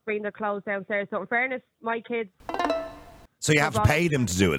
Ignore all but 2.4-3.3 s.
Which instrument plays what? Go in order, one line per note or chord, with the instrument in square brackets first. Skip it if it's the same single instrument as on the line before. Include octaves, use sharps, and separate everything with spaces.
[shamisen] E4
G4
F4
D4
E5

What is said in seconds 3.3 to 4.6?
So you have to pay them to do it.